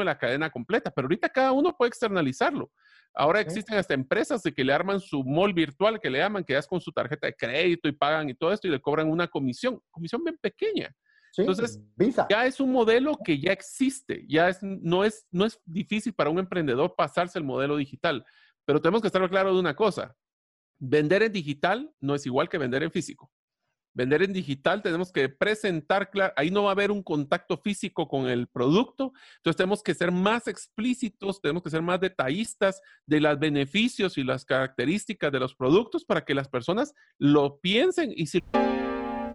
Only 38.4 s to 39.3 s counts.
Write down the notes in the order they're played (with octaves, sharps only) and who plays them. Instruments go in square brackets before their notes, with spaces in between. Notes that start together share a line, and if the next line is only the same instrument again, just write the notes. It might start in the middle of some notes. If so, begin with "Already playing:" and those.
[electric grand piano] A#3 C4 G4 D5 G#5